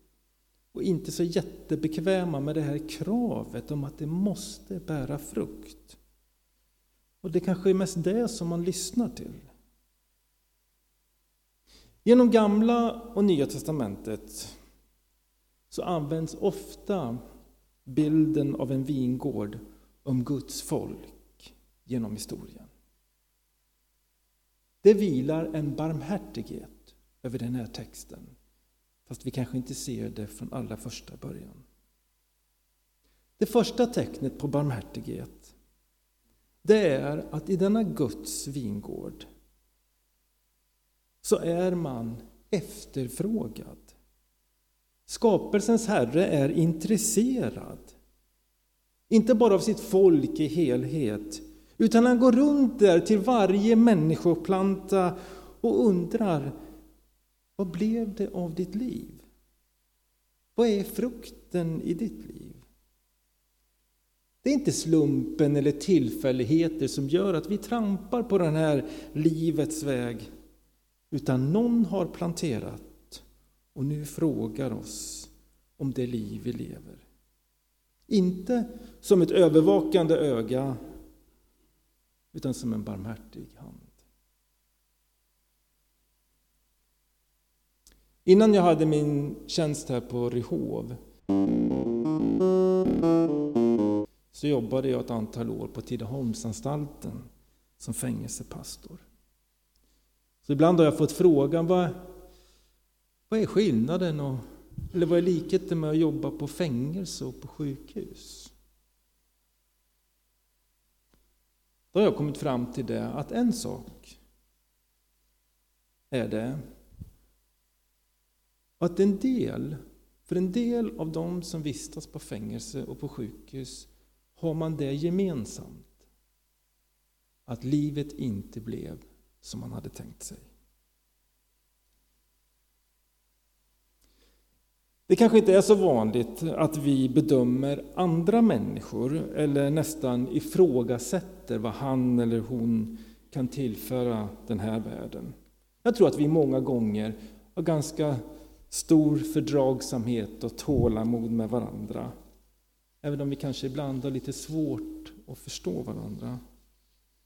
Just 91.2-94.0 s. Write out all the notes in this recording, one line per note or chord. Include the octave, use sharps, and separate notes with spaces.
G2
A#1
C2
A#2
D#3
A1
F#3
D1
E3
D3
A#2
G#2